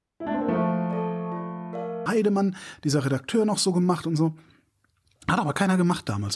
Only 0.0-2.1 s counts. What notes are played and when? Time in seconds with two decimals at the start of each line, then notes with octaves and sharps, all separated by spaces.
0.20 E4
0.27 D4
0.34 C4
0.41 A#3
0.48 F3 A3 E4
0.90 A4 D5 A5
1.32 F4
1.73 A#4 D5 F5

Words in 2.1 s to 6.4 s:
Heidemann, dieser Redakteur noch so gemacht und so. Hat aber keiner gemacht damals.